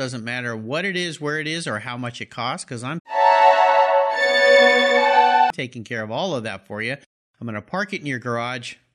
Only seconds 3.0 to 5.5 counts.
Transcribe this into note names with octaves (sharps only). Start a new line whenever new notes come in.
C#5 E5 F#5 A5 A#5
B3 C#5 A6 C#7
F#5 G5 A5